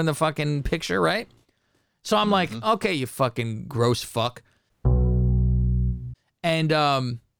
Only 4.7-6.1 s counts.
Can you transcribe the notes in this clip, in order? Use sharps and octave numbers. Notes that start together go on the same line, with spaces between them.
B1